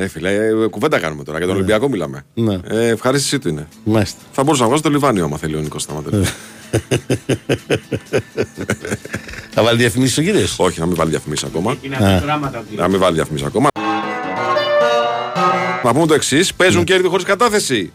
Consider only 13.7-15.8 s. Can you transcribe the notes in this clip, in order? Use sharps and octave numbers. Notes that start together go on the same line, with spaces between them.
G#2
B3
F#2
A#2
D5
A#3
B2
F3
B2